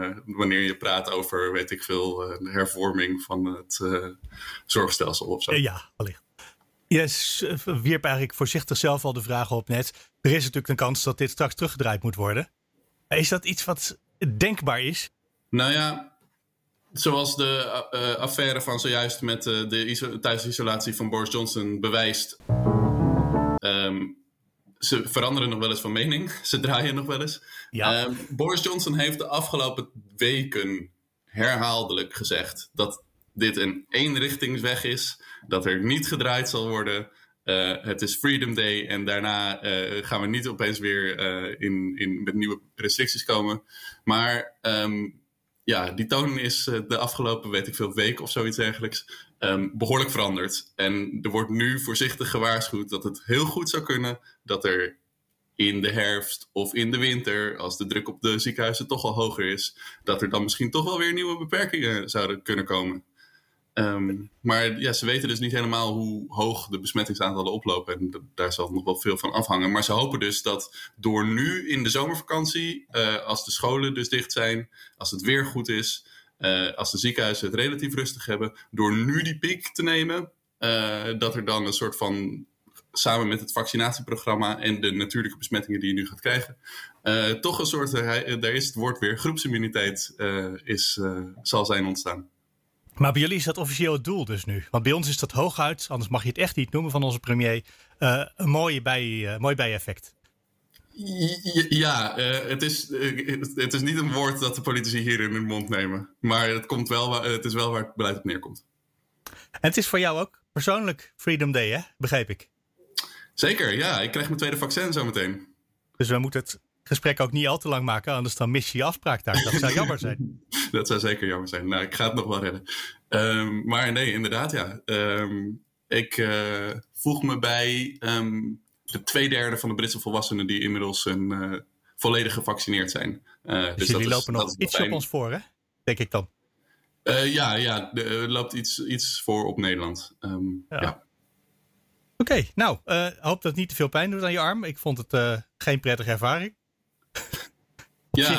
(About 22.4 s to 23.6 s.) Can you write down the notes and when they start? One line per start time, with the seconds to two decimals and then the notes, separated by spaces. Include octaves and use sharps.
22.49 B1
22.66 A2 G#3
22.83 D2
23.00 C3 E3
23.17 D2
23.33 D3 A3 D4 A4